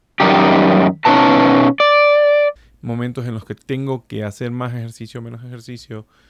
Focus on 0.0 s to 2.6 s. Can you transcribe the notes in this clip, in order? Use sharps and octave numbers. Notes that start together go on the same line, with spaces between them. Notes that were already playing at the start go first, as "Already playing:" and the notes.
F#2 D#3 G3 D#4 G4
B2 C#4 D#4 F#4 B4 A5
D5